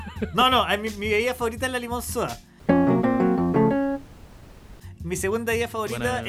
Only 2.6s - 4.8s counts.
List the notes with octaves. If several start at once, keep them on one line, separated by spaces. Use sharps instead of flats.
F2 C#4
C3 F#3 A#3
A#2 C4
F#3 A#3
F2
C#3 F3 A3
C#4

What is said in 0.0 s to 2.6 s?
No, no, a mi, mi bebida favorita es la limón soda.